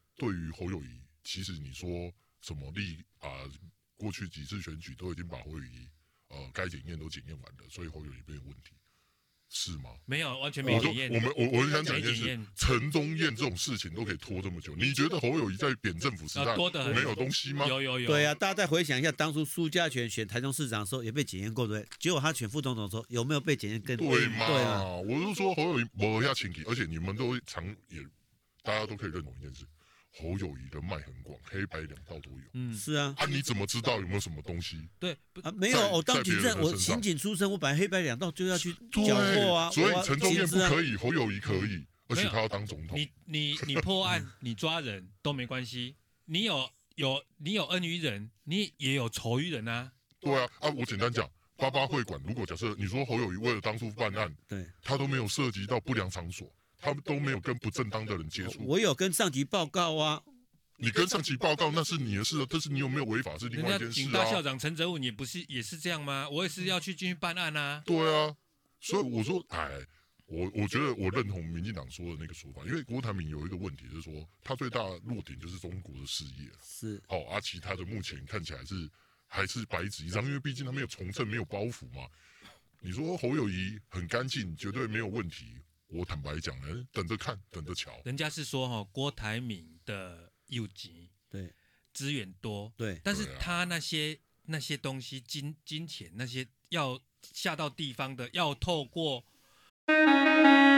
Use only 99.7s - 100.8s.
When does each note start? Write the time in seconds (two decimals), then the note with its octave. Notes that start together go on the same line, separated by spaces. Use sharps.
99.89 D#4
100.07 C#4
100.25 D#4
100.44 C#4